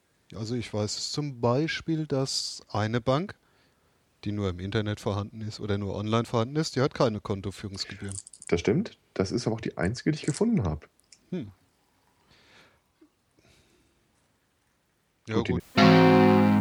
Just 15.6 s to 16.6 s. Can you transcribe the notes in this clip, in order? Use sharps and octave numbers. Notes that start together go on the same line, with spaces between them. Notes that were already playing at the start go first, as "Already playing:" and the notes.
G#2 E3 G#3 C4 F#4